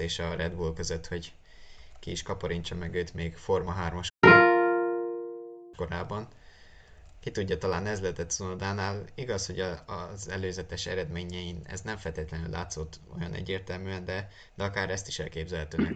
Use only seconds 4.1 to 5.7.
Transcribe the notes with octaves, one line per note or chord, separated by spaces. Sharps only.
F4 A#4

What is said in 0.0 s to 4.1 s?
és a Red Bull között, hogy ki is kaparintsa meg őt még Forma 3-as